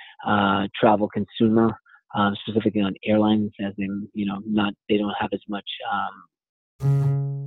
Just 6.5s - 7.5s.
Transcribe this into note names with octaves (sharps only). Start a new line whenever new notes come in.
C#3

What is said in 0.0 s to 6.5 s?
uh, travel consumer, um, specifically on airlines, as in you know not they don't have as much um,